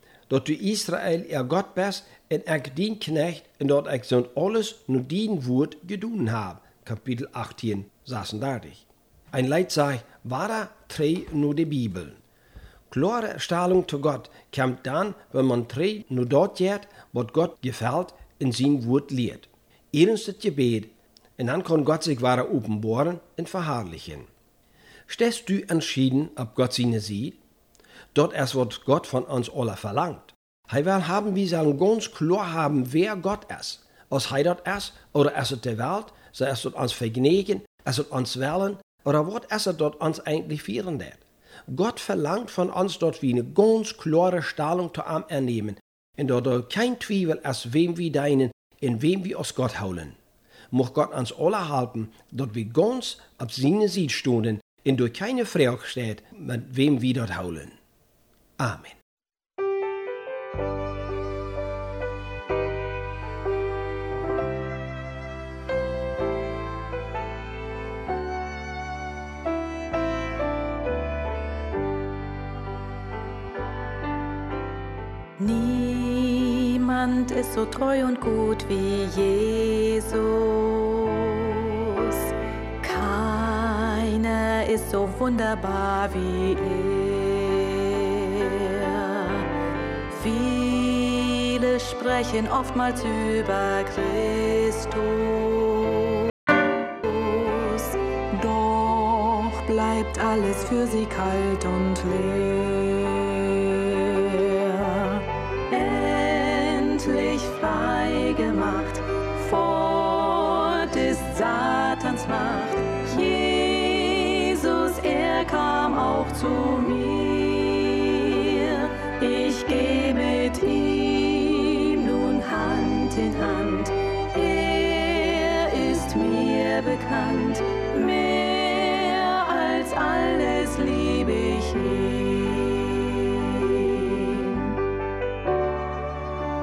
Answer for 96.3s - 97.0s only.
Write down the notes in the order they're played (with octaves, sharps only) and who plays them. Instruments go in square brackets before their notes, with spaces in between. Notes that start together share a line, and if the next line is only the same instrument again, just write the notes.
[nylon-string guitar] A#3 E4 G4 A#4 C#5 [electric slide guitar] D4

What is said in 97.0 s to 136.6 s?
Doch bleibt alles für sie kalt und leer. Endlich frei gemacht vor des Satans Macht. Kam auch zu mir. Ich gehe mit ihm nun Hand in Hand. Er ist mir bekannt.